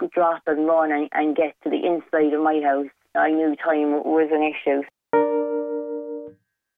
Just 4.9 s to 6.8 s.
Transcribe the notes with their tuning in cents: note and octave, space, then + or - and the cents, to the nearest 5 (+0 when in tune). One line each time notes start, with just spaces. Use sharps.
D4 +15 A#4 +0 D5 +0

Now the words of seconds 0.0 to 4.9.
drop and run and, and get to the inside of my house. I knew time was an issue.